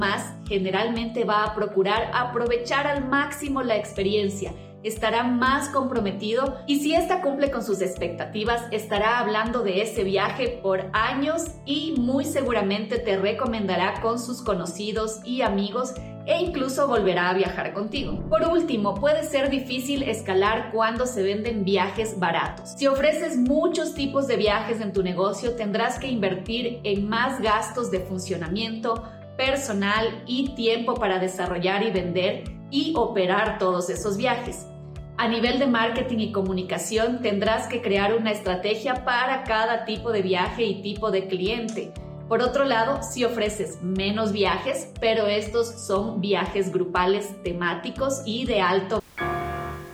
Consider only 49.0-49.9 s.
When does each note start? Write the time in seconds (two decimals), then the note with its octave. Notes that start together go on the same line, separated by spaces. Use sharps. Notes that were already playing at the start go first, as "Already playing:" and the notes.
49.18 D#1 D2 F4 D6 G#6 C#7